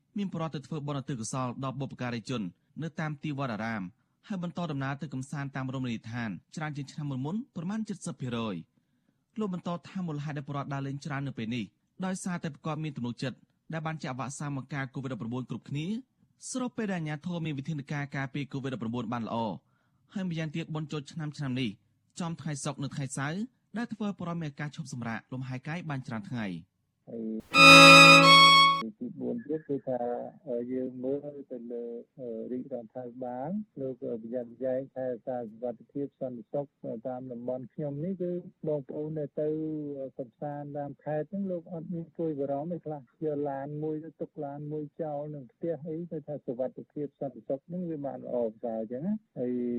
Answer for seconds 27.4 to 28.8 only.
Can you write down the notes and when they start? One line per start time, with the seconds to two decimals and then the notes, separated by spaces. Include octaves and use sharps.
27.55 E3 C#4 D#6 E6
28.24 C#6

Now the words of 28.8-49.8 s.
ទី4ទៀតគឺថា យើងមើលទៅលើរាជរដ្ឋាភិបាលលោកប្រយ័ត្នប្រយែងថែរក្សាសុវត្ថិភាពសន្តិសុខតាមតំបន់ខ្ញុំនេះគឺបងប្អូននៅទៅកំសាន្តតាមខេត្តហ្នឹងលោកអត់មានជួយបារម្ភទេខ្លះយកឡានមួយទៅទុកឡានមួយចោលនឹងផ្ទះអីទៅថាសុវត្ថិភាពសន្តិសុខហ្នឹងវាបានល្អប្រសើរអញ្ចឹងណាហើយ